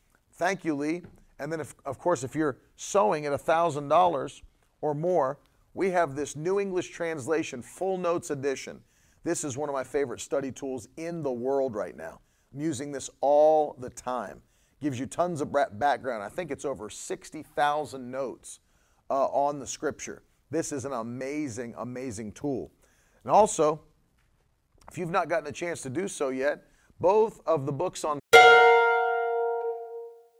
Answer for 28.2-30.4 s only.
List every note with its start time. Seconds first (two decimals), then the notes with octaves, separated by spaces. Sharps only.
28.33 A#4 F5 F#5